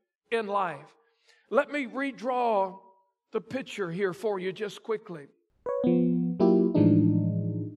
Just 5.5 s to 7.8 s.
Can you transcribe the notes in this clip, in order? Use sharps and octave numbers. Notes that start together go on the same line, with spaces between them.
B4 C#5
F3 B3
F#3 A#3 E4 F4 G4
A2 E3 F3 G#3 D4 D#4